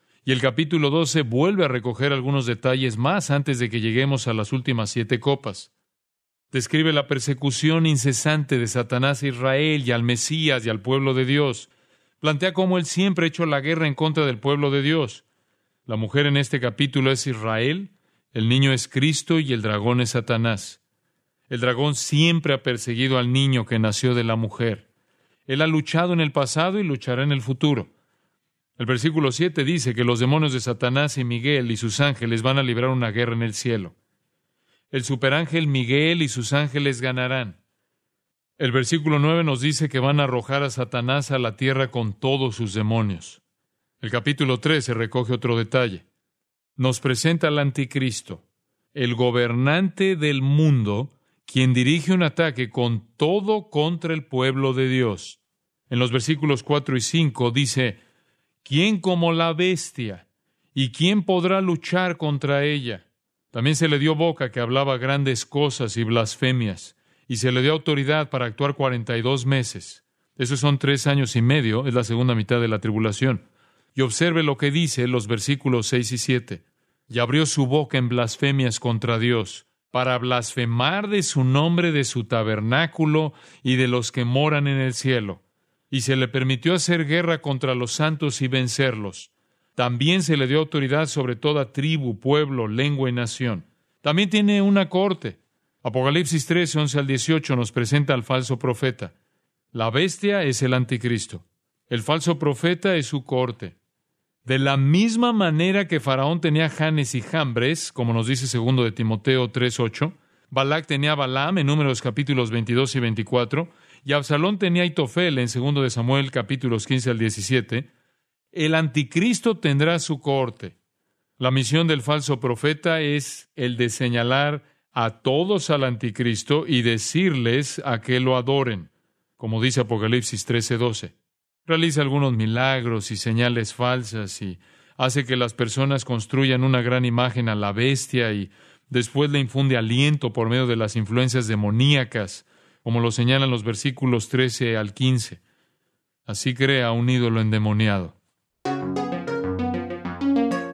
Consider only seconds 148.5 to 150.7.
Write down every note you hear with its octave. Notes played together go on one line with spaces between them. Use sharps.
C#3 F#4
F#2
B3 G#4
F3
C#3 A#4
F#2
B3
F3
F3
F2
C#4
A#3
F3 C#5